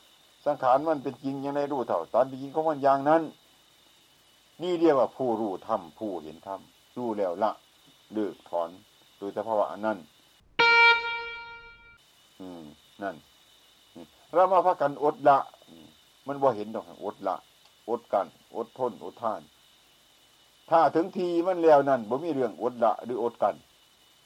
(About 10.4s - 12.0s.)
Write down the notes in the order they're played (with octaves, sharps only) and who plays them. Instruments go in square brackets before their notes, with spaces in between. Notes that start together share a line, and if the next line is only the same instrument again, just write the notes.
[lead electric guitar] A#4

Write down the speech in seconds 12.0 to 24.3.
อืมนั่นเรามาพักกันอดละมันบ่าเห็นดอกอดละอดกัน อดทน อดท่านถ้าถึงทีมันแล้วนั่นบ่มีเรื่องอดละหรืออดกัน